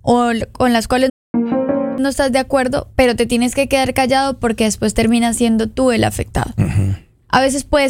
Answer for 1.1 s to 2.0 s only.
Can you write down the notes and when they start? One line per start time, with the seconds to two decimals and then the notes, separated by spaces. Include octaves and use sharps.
1.34 A#3
1.52 C4
1.69 C#4